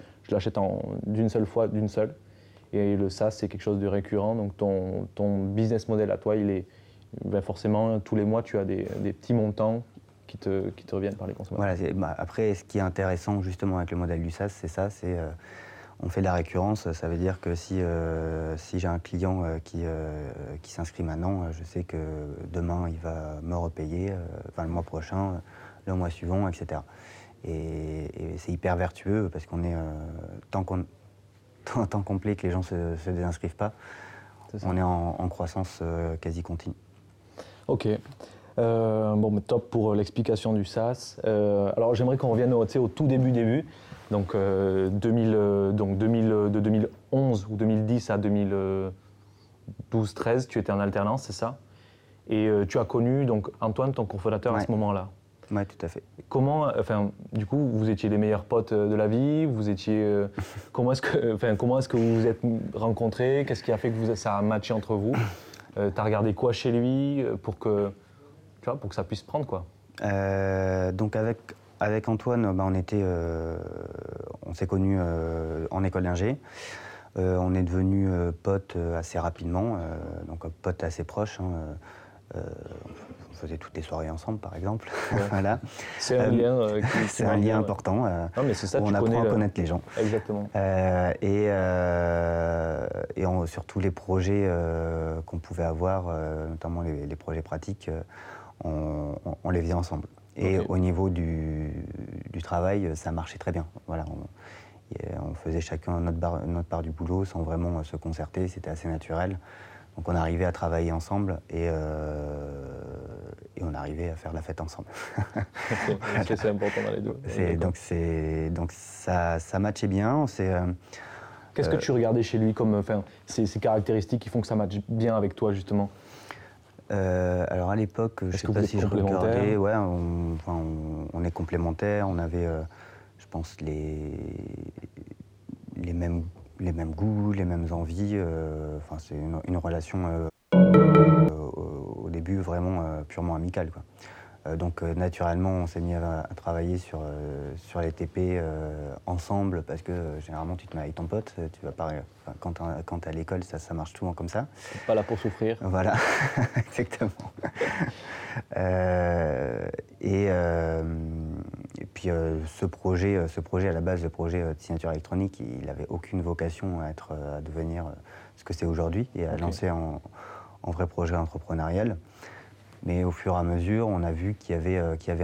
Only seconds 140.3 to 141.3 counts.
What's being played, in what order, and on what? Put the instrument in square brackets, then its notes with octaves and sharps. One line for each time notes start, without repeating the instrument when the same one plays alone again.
[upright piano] F#1 [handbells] B4
[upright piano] D#3 [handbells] A4
[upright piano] E2 [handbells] A4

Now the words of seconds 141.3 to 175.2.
au, début vraiment purement amicale. Quoi. Euh, donc euh, naturellement, on s'est mis à, travailler sur, euh, sur les TP ensemble parce que généralement, tu te mets avec ton pote. Tu vas pas, quand tu es à l'école, ça, ça marche souvent comme ça. Pas là pour souffrir. Voilà, exactement. et, et, puis ce projet, ce projet à la base, le projet de signature électronique, il n'avait aucune vocation à, être, à devenir ce que c'est aujourd'hui et à lancer en, en, vrai projet entrepreneurial. Mais au fur et à mesure, on a vu qu'il y, avait, euh, y avait